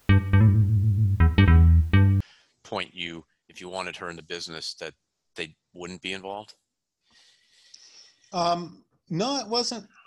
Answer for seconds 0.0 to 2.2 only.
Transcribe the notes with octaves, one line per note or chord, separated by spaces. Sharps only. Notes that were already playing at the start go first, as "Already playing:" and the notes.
G2
G2
A2
G2
A2
G2
A2
G2
A2
G2
A2
G2
E2
G2
E2
G2